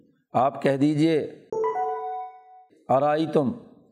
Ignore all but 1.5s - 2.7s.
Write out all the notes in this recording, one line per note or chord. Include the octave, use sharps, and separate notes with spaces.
A4
B5
F#5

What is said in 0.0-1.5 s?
آپ کہہ دیجیے